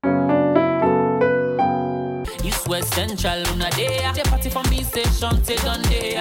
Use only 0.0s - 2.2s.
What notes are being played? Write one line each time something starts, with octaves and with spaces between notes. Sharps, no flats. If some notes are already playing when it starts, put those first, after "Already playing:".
F#2 C#3 F#3 B3 C#4
D4
E4
F#2 C#3 F#3 B3 A4
B4
F#2 C#3 F#3 B3 G5